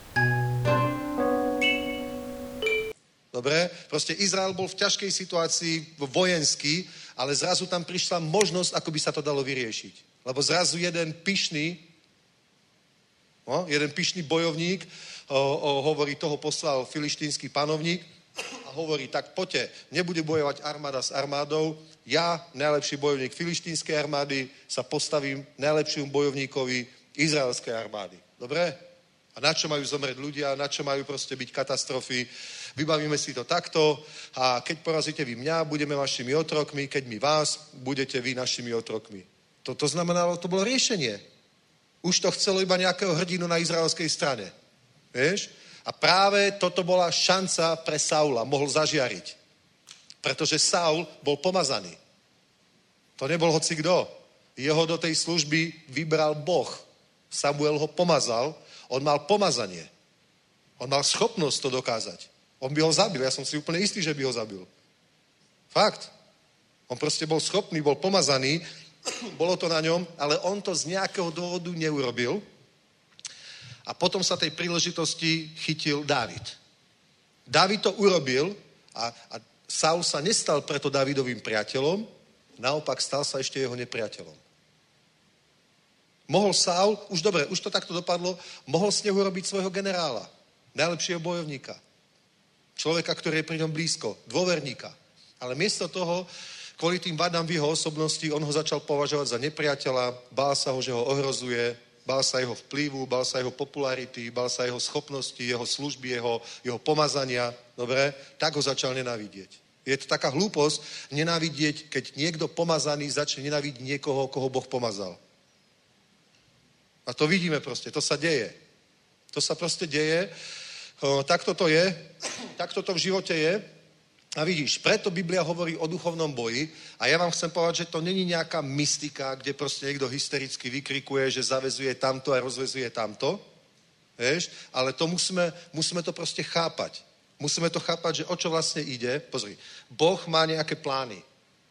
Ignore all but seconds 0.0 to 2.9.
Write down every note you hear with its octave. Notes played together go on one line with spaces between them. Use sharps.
B2 G#5 G#6
C4 D4
B3 C#5
C#7 E7 F#7
A4 D7